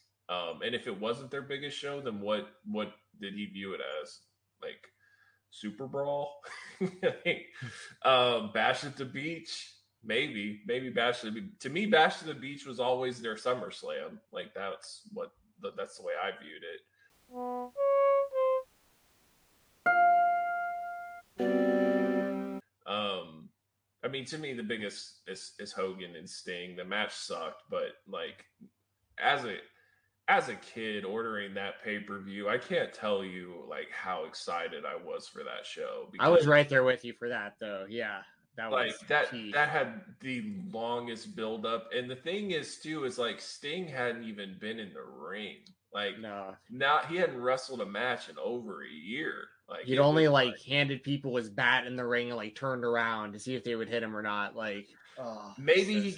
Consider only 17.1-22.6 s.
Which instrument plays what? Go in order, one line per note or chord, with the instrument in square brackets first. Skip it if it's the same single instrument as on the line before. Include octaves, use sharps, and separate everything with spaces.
[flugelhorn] B3
C#5
C5
[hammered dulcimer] F5
[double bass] G3 C4 [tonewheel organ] B3 F#4 [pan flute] D5